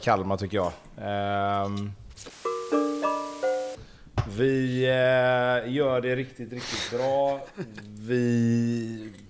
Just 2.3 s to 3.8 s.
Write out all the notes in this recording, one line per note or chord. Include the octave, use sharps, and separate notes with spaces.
F#4 A#4 D6
D4 A4 A#4 D5 D6
D5 D#5 A#5 B5 D6
C5 F#5